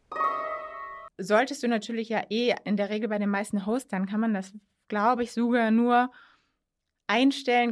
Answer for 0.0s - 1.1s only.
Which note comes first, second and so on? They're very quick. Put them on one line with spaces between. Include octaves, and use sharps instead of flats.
D#6 D#5 C#6 E5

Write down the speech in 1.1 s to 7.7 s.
solltest du natürlich ja eh in der Regel bei den meisten Hostern kann man das, glaube ich, sogar nur einstellen,